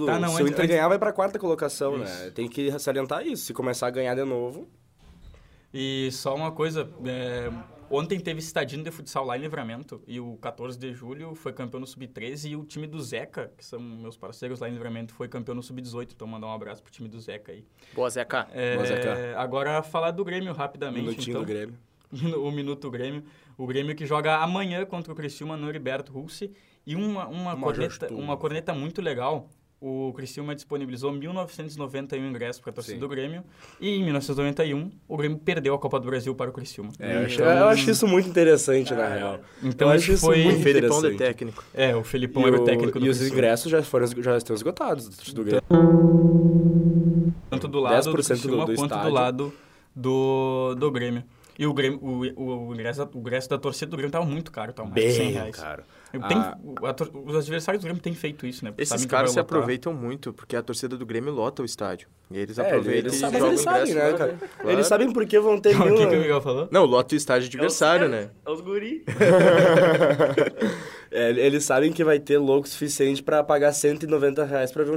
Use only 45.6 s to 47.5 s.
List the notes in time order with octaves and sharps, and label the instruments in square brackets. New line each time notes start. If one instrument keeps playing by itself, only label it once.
[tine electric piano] E3 F3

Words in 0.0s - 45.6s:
Tá, não, Se o Inter antes- ganhar, vai pra quarta colocação, Isso. né? Tem que salientar isso. Se começar a ganhar de novo. E só uma coisa, é, ontem teve Estadino de Futsal lá em Livramento e o 14 de julho foi campeão no Sub-13 e o time do Zeca, que são meus parceiros lá em Livramento, foi campeão no Sub-18. Então mandar um abraço pro time do Zeca aí. Boa, Zeca. É, Boa, Zeca. Agora falar do Grêmio rapidamente. Minutinho então. do Grêmio. o Minuto Grêmio. O Grêmio que joga amanhã contra o Criciúma no Heriberto Russi. E uma, uma, corneta, uma corneta muito legal. O Criciúma disponibilizou 1.991 ingressos para a torcida Sim. do Grêmio. E em 1991, o Grêmio perdeu a Copa do Brasil para o Criciúma. É, eu, acho, eu acho isso muito interessante, na real. Então eu isso acho isso foi- muito Felipão de interessante. técnico. É, o Felipão E, era o o- técnico do e os Criciúma. ingressos já, foram, já estão esgotados do Grêmio.